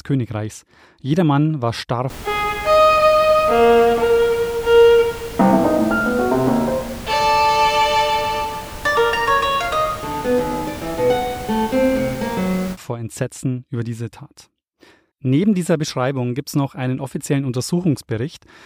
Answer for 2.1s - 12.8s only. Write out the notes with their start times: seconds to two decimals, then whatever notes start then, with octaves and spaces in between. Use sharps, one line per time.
2.25 G#4
2.65 D#5
3.00 D#5
3.49 A#3
4.00 A#4
4.65 A#4
5.39 C2
5.52 E2
5.64 D#4
5.78 A2
5.91 F6
6.06 B3
6.19 F#4
6.31 C3
6.47 D#2
6.67 C5
7.07 A4 D5
8.85 D5
8.97 A#4
9.13 A#5
9.27 C#5
9.42 C#5
9.61 F5
9.72 D#5
10.03 D3
10.24 B3
10.38 D#2
10.67 D5
10.82 E3
10.98 B2
11.10 F#5
11.48 A3
11.72 C4
11.96 C3
12.21 A#3
12.37 F#3